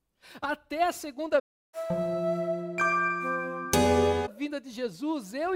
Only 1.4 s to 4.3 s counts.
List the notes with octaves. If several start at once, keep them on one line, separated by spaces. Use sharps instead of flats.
E5
F3
D6 G6 D7
C4
F2 B3 G#4 D5